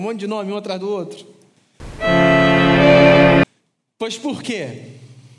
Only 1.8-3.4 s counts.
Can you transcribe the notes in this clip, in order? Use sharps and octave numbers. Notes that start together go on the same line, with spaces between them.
C#3 F3 A3 E5
D5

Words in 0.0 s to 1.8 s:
Um monte de nome um atrás do outro.